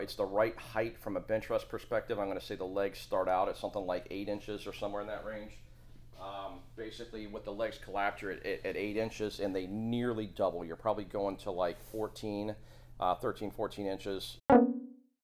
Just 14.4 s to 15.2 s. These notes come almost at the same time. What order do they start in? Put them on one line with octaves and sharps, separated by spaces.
C#4 B3 A#3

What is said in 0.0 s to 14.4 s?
it's the right height from a bench rest perspective. I'm going to say the legs start out at something like eight inches or somewhere in that range. Um, basically, with the legs collapse, you're at, at, eight inches and they nearly double. You're probably going to like 14, uh, 13, 14 inches